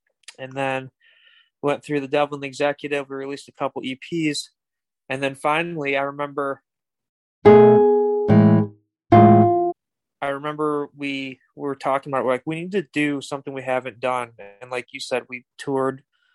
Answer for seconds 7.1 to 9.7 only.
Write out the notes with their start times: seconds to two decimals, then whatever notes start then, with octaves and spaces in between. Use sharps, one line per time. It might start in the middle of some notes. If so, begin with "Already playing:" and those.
7.45 B2 A3 G#4
8.28 A2 E3 G#3
9.12 A2 E3 G#3 F4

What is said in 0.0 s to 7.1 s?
And then went through the Devil and the Executive. We released a couple EPs. And then finally, I remember.